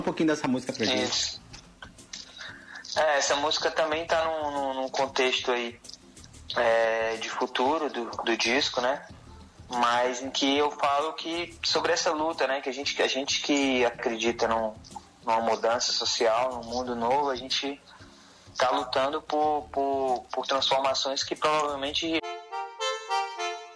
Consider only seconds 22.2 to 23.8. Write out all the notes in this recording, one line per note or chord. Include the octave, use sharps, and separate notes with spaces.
F4 A4
G4 A#4
A4 C5
G4 A#4
F4 A4